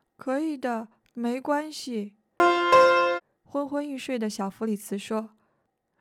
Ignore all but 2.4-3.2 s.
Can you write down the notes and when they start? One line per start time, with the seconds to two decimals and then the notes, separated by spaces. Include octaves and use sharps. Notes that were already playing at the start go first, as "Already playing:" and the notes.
Already playing: F4 C5
2.72 C5